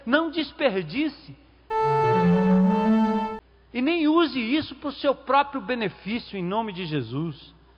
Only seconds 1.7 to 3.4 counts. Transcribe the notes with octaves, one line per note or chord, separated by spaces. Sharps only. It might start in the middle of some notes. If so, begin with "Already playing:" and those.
Already playing: A4
C#3
B2
F#3
F3
F#3
F#3
G#3 A4
A3
G#3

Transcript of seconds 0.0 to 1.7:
Não desperdice.